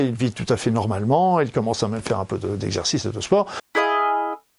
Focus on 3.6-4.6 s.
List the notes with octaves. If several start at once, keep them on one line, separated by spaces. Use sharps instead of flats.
E4 G#4 D#5 F5